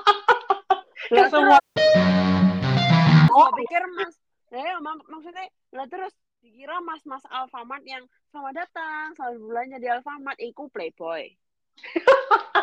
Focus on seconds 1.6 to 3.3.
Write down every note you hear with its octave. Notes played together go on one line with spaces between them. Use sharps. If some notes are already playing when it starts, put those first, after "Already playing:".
D#5
F#2
C3
F5
E3 B5
D#2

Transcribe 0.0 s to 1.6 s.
semua